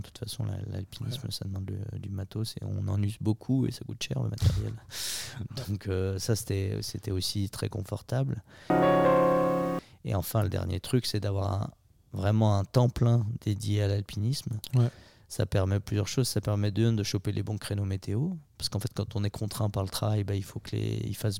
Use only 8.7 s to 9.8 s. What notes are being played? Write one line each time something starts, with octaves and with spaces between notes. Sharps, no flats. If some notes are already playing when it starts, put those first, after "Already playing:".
Already playing: C#3 F3 D#4 F#4
C#5
C5